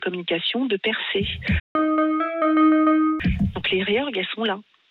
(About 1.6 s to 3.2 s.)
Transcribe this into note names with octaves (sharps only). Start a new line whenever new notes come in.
D#4
D#4
E4
D#4
D#4
D#4
D#4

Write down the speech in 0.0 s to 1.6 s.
communication de percer.